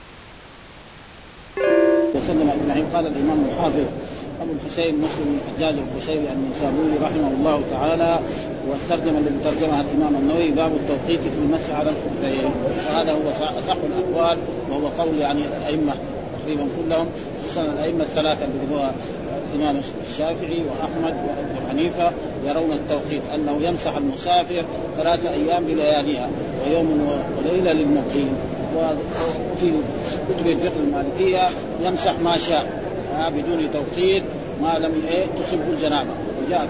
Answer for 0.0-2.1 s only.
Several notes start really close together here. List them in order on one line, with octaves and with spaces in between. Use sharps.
G4 C5 D5 F4 E4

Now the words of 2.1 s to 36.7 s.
وسلم أجمعين. قال الإمام الحافظ أبو الحسين مسلم بن الحجاج القشيري النسابوري رحمه الله تعالى والترجمة الذي ترجمها الإمام النووي باب التوقيت في المسح على الخفين وهذا هو اصح الأقوال وهو قول يعني الأئمة تقريبا كلهم خصوصا الأئمة الثلاثة اللي هو الإمام الشافعي وأحمد وأبو حنيفة يرون التوقيت أنه يمسح المسافر ثلاثة أيام بلياليها ويوم وليلة للمقيم. وفي كتب الفقه المالكية يمسح ما شاء بدون توقيت ما لم إيه تصب الجنابة. وجاء